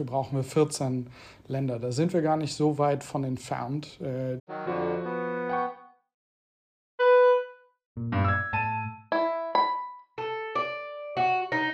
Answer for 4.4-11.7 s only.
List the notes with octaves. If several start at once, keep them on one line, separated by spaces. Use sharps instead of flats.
D#3 F#3
F2 D3 F3 F#4
B3
F#5 G5 C#6
B4
A#2
G2
E6 G#6
A2 A5 D#7
E4
B5
A4
D5
F#4
D#4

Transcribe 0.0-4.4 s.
brauchen wir 14 Länder. Da sind wir gar nicht so weit von entfernt. Äh,